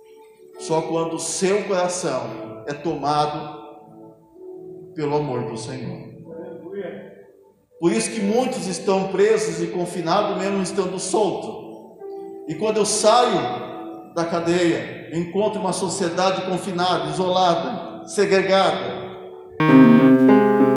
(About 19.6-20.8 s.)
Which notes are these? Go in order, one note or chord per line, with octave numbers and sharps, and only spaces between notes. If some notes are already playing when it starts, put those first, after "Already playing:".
Already playing: D#3
C3 C4
A#3
C3 C4
C4
G#3
C3